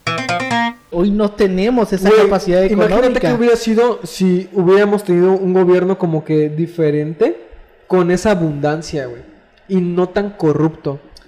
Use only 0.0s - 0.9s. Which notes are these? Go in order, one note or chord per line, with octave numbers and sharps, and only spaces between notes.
E3
C4
F3
C4
A#3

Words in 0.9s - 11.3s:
Hoy no tenemos esa Güey, capacidad Imagínate económica. que hubiera sido si hubiéramos tenido un gobierno como que diferente, con esa abundancia, güey. Y no tan corrupto.